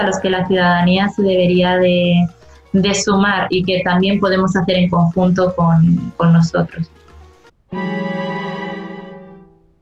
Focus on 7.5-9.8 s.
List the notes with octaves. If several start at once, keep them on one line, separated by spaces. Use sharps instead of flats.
E3 F#3 G#3 G4 G#4 C#5 B5